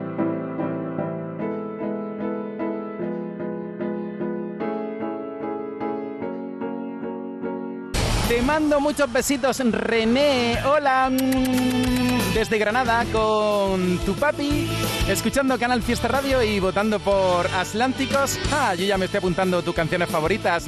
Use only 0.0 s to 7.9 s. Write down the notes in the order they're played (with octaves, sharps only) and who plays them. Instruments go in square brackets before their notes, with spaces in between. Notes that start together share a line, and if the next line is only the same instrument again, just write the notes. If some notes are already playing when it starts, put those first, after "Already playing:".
Already playing: [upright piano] A2 E3 G3 C4 E4
A2 E3 G3 C4 E4
A2 E3 G3 C4 E4
A2 E3 G3 C4 E4
G#3 B3 E4 A4
G#3 B3 E4 A4
G#3 B3 E4 A4
G#3 B3 E4 A4
F3 G#3 B3
F3 G#3 B3
F3 G#3 B3
F3 G#3 B3
A3 C#4 E4 G#4
A3 C#4 E4 G#4
A3 C#4 E4 G#4
A3 C#4 E4 G#4
F#3 A#3 C#4
F#3 A#3 C#4
F#3 A#3 C#4
F#3 A#3 C#4